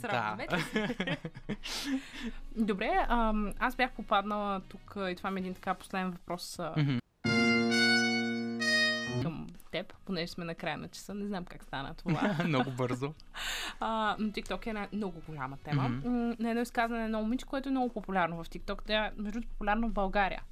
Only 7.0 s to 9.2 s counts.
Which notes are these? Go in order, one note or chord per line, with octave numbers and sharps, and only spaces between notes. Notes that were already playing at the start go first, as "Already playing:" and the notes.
A#2 F5
F#5
D#5
B2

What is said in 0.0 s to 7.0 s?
сравнение. Добре, ам, аз бях попаднала тук и това ми е един така последен въпрос Мгм.